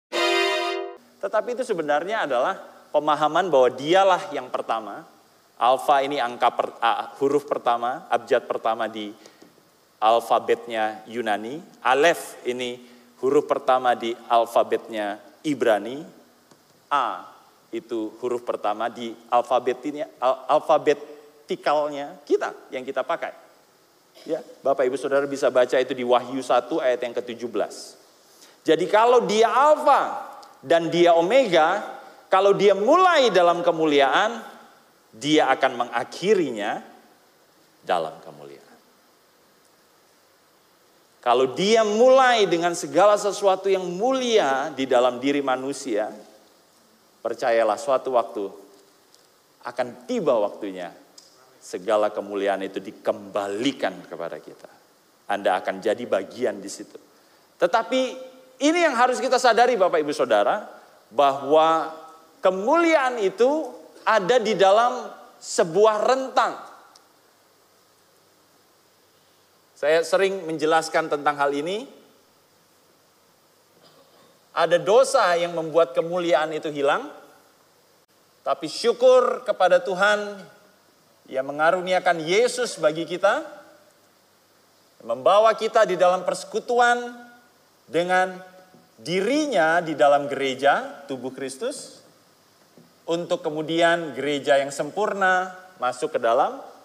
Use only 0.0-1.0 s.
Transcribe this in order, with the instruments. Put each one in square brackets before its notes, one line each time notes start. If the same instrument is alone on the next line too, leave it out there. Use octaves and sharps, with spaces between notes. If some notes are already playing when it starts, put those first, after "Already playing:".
[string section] F4 G4 B4 D#5 F5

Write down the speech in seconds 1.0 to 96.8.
tetapi itu sebenarnya adalah pemahaman bahwa dialah yang pertama. Alfa ini angka per, uh, huruf pertama, abjad pertama di alfabetnya Yunani. Alef ini huruf pertama di alfabetnya Ibrani. A itu huruf pertama di alfabetnya alfabetikalnya kita yang kita pakai. Ya, Bapak Ibu Saudara bisa baca itu di Wahyu 1 ayat yang ke-17. Jadi kalau dia alfa dan dia omega, kalau dia mulai dalam kemuliaan, dia akan mengakhirinya dalam kemuliaan. Kalau dia mulai dengan segala sesuatu yang mulia di dalam diri manusia, percayalah suatu waktu akan tiba waktunya segala kemuliaan itu dikembalikan kepada kita. Anda akan jadi bagian di situ. Tetapi ini yang harus kita sadari Bapak Ibu Saudara, bahwa kemuliaan itu ada di dalam sebuah rentang. Saya sering menjelaskan tentang hal ini. Ada dosa yang membuat kemuliaan itu hilang, tapi syukur kepada Tuhan yang mengaruniakan Yesus bagi kita, membawa kita di dalam persekutuan dengan dirinya di dalam gereja, tubuh Kristus, untuk kemudian gereja yang sempurna masuk ke dalam